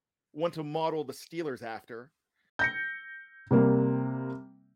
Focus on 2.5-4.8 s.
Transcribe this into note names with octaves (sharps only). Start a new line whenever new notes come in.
G6 A#6 C#7
C3 G3 A#3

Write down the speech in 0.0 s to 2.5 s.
want to model the Steelers after